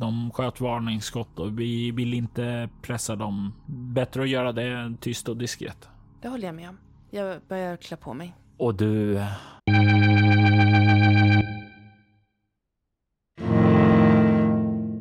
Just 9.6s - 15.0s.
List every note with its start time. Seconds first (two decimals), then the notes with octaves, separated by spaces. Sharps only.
9.67 G#2 G5
13.42 F2 A2 D#3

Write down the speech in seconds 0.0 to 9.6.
De sköt varningsskott och vi vill inte pressa dem. Bättre att göra det tyst och diskret. Det håller jag med om. Jag börjar klä på mig. Och du